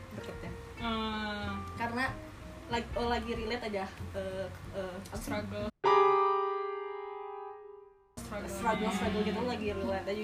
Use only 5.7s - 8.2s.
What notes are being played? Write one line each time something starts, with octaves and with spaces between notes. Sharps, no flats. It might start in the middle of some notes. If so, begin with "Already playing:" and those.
G4 G#4 A#5 B5 D6